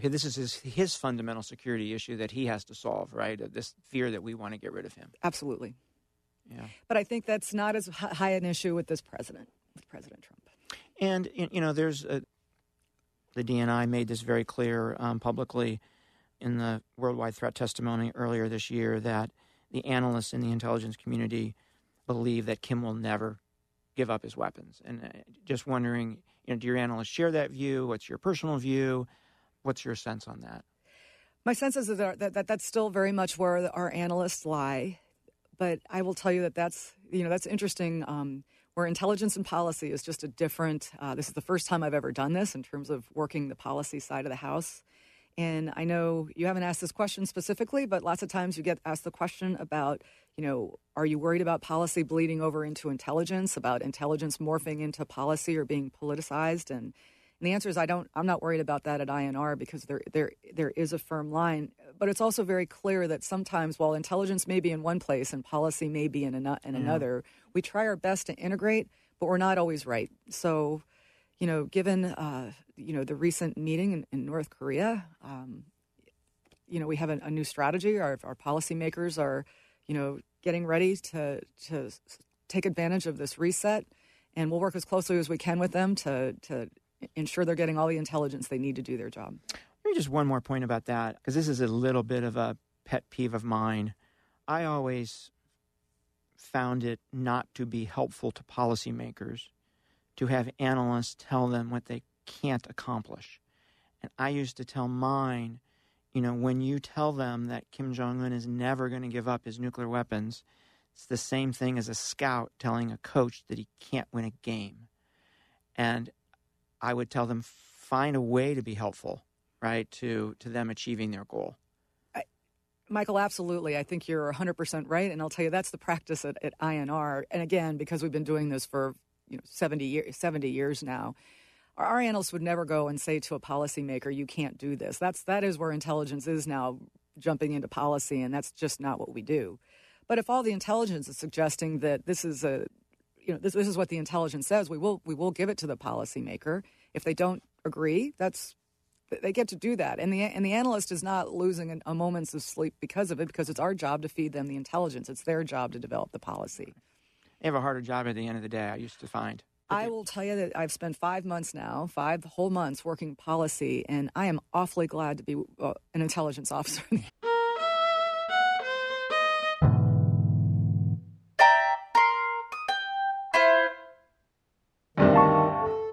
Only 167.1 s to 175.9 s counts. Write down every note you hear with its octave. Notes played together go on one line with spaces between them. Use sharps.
A#4
E5
F#5
C5
D#5
G#2 B2 D3 E3
D5 E5 G5 A#5
A#4 C6
D#6
G5
E4 F4 C5
D2 G2 C3 D#3
F5 A5 C#6
A4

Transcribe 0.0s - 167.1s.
This is his his fundamental security issue that he has to solve, right? This fear that we want to get rid of him. Absolutely. Yeah. But I think that's not as high an issue with this president, with President Trump. And you know, there's a, the DNI made this very clear um, publicly in the worldwide threat testimony earlier this year that the analysts in the intelligence community believe that Kim will never give up his weapons. And uh, just wondering, you know, do your analysts share that view? What's your personal view? What's your sense on that? My sense is that, that, that that's still very much where our analysts lie. But I will tell you that that's you know that's interesting. Um, where intelligence and policy is just a different. Uh, this is the first time I've ever done this in terms of working the policy side of the house. And I know you haven't asked this question specifically, but lots of times you get asked the question about, you know, are you worried about policy bleeding over into intelligence, about intelligence morphing into policy or being politicized? And, and the answer is I don't. I'm not worried about that at INR because there there there is a firm line. But it's also very clear that sometimes, while intelligence may be in one place and policy may be in, ano- in mm-hmm. another, we try our best to integrate, but we're not always right. So you know, given uh, you know the recent meeting in, in North Korea, um, you know, we have a, a new strategy. Our, our policymakers are, you know, getting ready to to take advantage of this reset, and we'll work as closely as we can with them to to ensure they're getting all the intelligence they need to do their job. Maybe just one more point about that, because this is a little bit of a pet peeve of mine. I always found it not to be helpful to policymakers to have analysts tell them what they can't accomplish. And I used to tell mine, you know, when you tell them that Kim Jong un is never going to give up his nuclear weapons, it's the same thing as a scout telling a coach that he can't win a game. And I would tell them, find a way to be helpful, right, to, to them achieving their goal. Michael, absolutely. I think you're 100% right. And I'll tell you, that's the practice at, at INR. And again, because we've been doing this for you know, 70, year, 70 years now, our, our analysts would never go and say to a policymaker, you can't do this. That's, that is where intelligence is now jumping into policy, and that's just not what we do. But if all the intelligence is suggesting that this is a, you know, this, this is what the intelligence says, we will, we will give it to the policymaker. If they don't agree, that's they get to do that, and the and the analyst is not losing a moment's of sleep because of it, because it's our job to feed them the intelligence. It's their job to develop the policy. They have a harder job at the end of the day. I used to find. I will tell you that I've spent five months now, five whole months working policy, and I am awfully glad to be uh, an intelligence officer in the yeah.